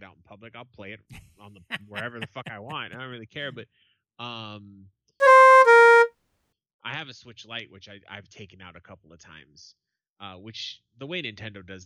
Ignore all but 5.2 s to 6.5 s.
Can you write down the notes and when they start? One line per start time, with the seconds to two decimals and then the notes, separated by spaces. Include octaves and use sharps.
5.21 C#5
5.26 C5
5.66 A#4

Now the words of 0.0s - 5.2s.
it out in public. I'll play it on the wherever the fuck I want. I don't really care. But um,